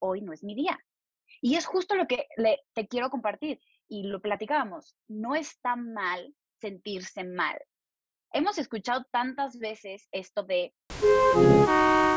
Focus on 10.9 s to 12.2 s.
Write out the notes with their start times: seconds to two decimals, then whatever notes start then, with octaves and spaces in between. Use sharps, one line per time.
11.02 G#4 C5
11.34 C#2 C3 F3 F4 G#4
11.67 D#4 F#4